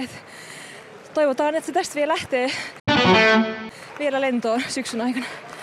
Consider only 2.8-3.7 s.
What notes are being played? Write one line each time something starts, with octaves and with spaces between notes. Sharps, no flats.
D4
B3
F#3
A3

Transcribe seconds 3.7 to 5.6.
vielä lentoon syksyn aikana.